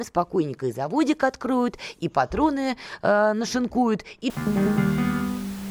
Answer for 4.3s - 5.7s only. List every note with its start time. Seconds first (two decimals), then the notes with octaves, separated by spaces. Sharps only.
4.37 D#2
4.47 G#3
4.56 D#3 G3
4.66 G#3
4.77 D#2 G3
4.98 B3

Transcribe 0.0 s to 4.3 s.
спокойненько и заводик откроют, и патроны э, нашинкуют, и